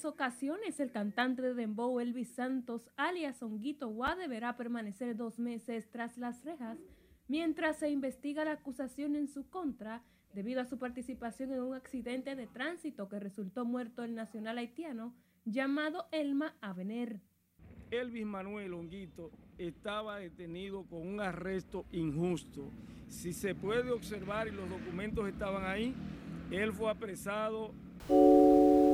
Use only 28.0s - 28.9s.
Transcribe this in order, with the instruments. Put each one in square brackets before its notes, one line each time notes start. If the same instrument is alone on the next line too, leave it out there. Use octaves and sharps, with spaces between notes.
[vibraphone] D4 F#4 A4 C#5 F#5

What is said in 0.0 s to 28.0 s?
ocasiones, el cantante de Dembow Elvis Santos, alias Honguito Guá, deberá permanecer dos meses tras las rejas mientras se investiga la acusación en su contra debido a su participación en un accidente de tránsito que resultó muerto el nacional haitiano llamado Elma Avener. Elvis Manuel Honguito estaba detenido con un arresto injusto. Si se puede observar y los documentos estaban ahí, él fue apresado